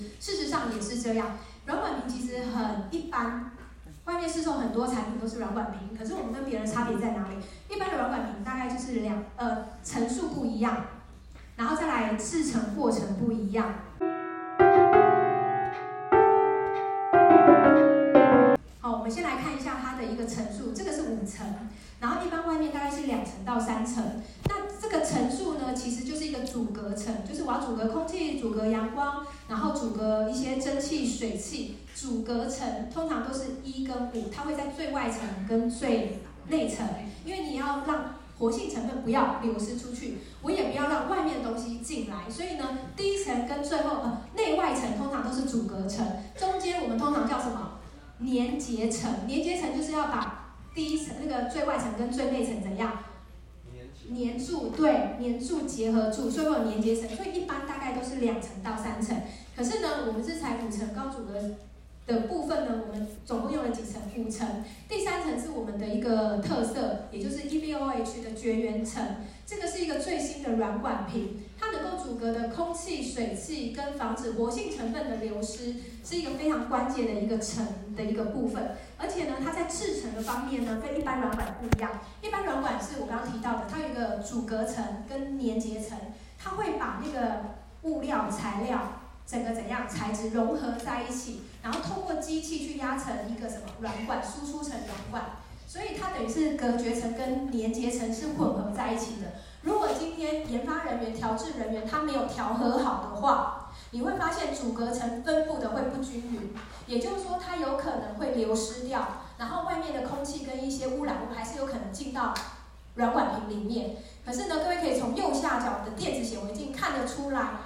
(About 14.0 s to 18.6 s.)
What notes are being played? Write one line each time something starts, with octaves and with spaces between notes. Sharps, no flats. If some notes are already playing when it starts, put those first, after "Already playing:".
Already playing: E4 F#4
F4 G4
F4 G4
F#4 G#4
G4 A4
F4 G4
E4 F#4
D4 E4
C#4 D#4
C4 D4
B3 C#4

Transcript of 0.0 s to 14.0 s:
事实上也是这样，软管瓶其实很一般。外面市售很多产品都是软管瓶，可是我们跟别人差别在哪里？一般的软管瓶大概就是两呃层数不一样，然后再来制成过程不一样。